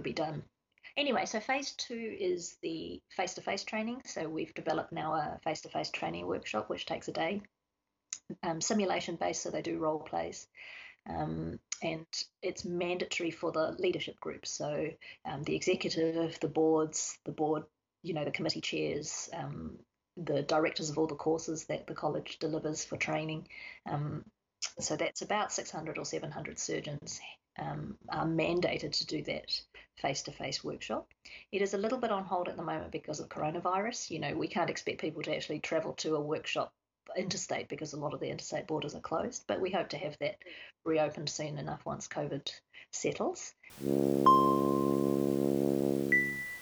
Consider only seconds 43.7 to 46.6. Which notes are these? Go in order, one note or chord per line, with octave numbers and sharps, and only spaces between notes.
C#2
C6
B6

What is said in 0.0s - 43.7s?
be done. Anyway, so phase two is the face to face training. So we've developed now a face to face training workshop, which takes a day, um, simulation based, so they do role plays. Um, and it's mandatory for the leadership groups. So um, the executive, the boards, the board, you know, the committee chairs, um, the directors of all the courses that the college delivers for training. Um, so that's about 600 or 700 surgeons um, are mandated to do that face to face workshop. It is a little bit on hold at the moment because of coronavirus. You know, we can't expect people to actually travel to a workshop interstate because a lot of the interstate borders are closed, but we hope to have that reopened soon enough once COVID settles.